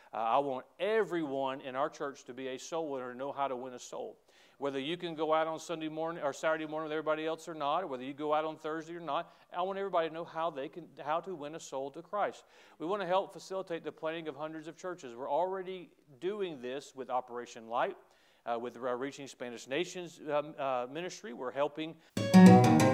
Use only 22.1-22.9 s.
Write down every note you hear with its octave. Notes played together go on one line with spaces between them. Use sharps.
C#5
F#3
B2
D#2
C3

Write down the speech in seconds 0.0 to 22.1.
Uh, I want everyone in our church to be a soul winner and know how to win a soul. Whether you can go out on Sunday morning or Saturday morning with everybody else or not, or whether you go out on Thursday or not, I want everybody to know how they can how to win a soul to Christ. We want to help facilitate the planning of hundreds of churches. We're already doing this with Operation Light. Uh, with our Reaching Spanish Nations um, uh, ministry, we're helping